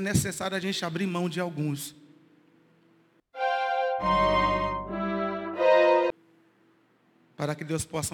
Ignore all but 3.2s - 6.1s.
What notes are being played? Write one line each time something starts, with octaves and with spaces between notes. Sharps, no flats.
C5 F5 G5
G1 F#3 D#4 C6
G3 E4
F4 B4 C5 D#5 A#5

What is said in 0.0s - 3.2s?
necessário a gente abrir mão de alguns.